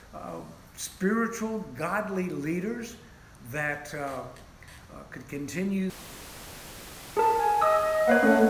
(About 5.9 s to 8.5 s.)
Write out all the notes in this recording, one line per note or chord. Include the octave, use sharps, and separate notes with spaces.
G#4 A#4 A5
G#5
D#5 D#6 E6
A#3 B4 C#5 F5 F#5
A3 C#4 F#5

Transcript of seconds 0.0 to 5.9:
uh, spiritual, godly leaders that uh, uh could continue